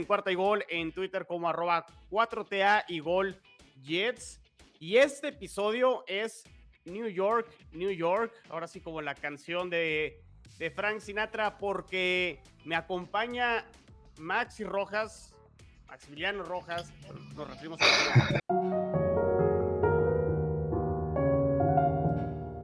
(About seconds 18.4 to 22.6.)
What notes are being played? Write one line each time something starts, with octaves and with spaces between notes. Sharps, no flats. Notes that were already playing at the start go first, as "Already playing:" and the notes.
F#3 F5
D#5
F1 C#5
A#4
F#4
F1 G#4
G#4
D#2 A#4
A#4
B4
D#2
D#2
C#3 C#5
D#2 F5
F#5
F5
A#1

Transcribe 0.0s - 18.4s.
cuarta y gol en Twitter como arroba 4TA y gol Jets. Y este episodio es New York, New York. Ahora sí como la canción de, de Frank Sinatra porque me acompaña Maxi Rojas, Maximiliano Rojas, nos referimos a